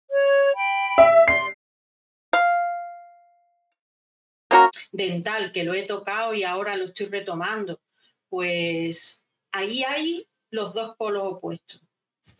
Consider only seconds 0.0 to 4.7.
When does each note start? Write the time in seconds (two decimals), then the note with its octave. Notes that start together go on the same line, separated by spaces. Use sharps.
0.09 C#5
0.55 G5 B5
0.98 E5
1.28 D5 C6 C7
2.33 F5
4.51 A#3 C#4 F#4 A#4